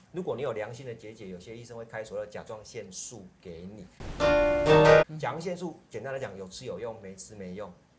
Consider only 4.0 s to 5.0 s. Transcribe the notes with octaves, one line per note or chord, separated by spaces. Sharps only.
D4 F4 F#4
D#3 F#3 G3 D#4 C#5 A5
D#4 F4 G4 G#4 A#4 B4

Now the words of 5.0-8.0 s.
甲状腺素简单来讲，有吃有用，没吃没用。